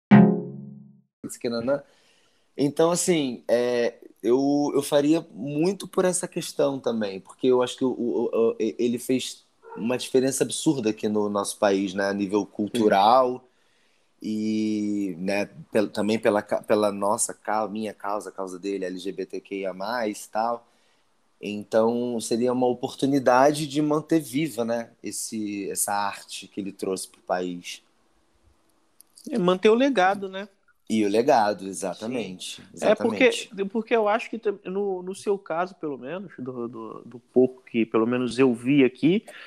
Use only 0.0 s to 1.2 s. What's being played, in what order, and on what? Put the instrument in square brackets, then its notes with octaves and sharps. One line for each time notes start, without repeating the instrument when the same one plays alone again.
[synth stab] C#3 F3 F#3 G#3